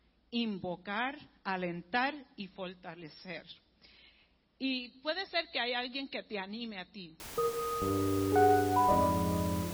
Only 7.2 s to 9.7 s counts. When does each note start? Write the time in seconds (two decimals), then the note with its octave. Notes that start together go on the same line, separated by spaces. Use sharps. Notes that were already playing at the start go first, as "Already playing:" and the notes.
7.38 A#4 D#6
7.82 G2
8.32 G#4 F#5
8.76 B5
8.88 F2 G#2 D5 D#5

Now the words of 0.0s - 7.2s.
invocar, alentar y fortalecer. Y puede ser que hay alguien que te anime a ti.